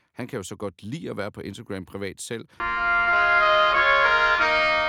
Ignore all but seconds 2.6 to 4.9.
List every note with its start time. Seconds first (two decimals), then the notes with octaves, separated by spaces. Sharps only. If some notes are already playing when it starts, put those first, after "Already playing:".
Already playing: A#3 F4
2.75 F5
3.07 G#3 F4
3.40 D#5
3.71 G#3 F4 C#5
4.03 A#4
4.35 A#3 D#4 A#4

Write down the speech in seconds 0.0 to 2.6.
han kan jo så godt lide at være på Instagram privat selv.